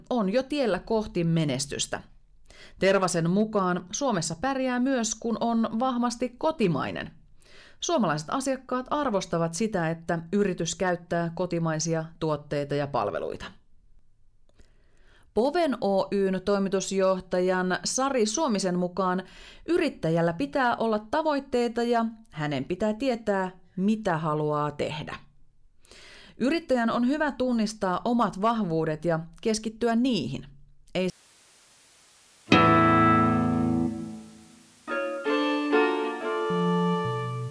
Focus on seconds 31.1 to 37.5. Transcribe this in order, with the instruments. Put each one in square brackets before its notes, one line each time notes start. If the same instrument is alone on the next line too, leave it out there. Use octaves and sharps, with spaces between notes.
[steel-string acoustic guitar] E2 [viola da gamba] A2 [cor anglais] E4
[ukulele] D#4 F4 C#5
[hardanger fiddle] D4 A5 [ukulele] A4 C5
[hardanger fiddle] A#3 [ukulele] F4 F#4 A4
[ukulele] E4 F4 [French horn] A4 [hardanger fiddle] D5
[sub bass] F3
B2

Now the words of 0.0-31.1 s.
on jo tiellä kohti menestystä– Tervasen mukaan Suomessa pärjää myös, kun on vahvasti kotimainen. Suomalaiset asiakkaat arvostavat sitä, että yritys käyttää kotimaisia tuotteita ja palveluita. Poven Oyn toimitusjohtajan Sari Suomisen mukaan yrittäjällä pitää olla tavoitteita ja hänen pitää tietää, mitä haluaa tehdä. Yrittäjän on hyvä tunnistaa omat vahvuudet ja keskittyä niihin– ei